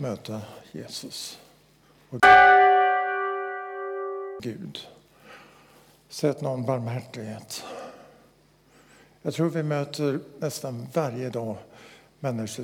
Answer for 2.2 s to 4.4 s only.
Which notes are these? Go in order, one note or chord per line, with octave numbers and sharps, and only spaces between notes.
G4 C#5 D5 F#5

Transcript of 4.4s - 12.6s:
Gud. Sätt någon barmhärtighet. Jag tror vi möter nästan varje dag människor